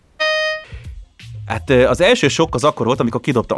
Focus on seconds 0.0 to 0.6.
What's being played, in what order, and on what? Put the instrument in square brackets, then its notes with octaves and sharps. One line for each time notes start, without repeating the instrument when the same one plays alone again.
[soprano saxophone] D#5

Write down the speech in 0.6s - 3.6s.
Hát az első sok az akkor volt, amikor kidobtam.